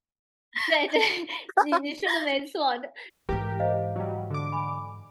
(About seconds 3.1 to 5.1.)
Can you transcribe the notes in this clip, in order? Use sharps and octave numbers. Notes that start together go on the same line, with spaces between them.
G#2 E3 G4 A#4 B4
C5 D#5 F5
F#3 G3
D3 D6
G#5 B5